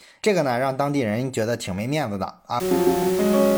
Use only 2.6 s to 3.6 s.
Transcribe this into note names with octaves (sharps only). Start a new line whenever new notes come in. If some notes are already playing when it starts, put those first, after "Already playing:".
Already playing: F#3
F3
F3
F#3
G#3
C#4